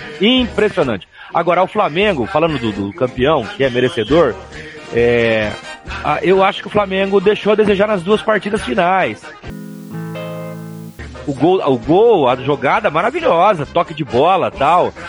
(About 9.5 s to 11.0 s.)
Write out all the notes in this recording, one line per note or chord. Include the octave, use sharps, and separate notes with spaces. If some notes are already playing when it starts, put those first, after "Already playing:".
Already playing: E3 G#3 C4
A2 E3 A3
C5 D#5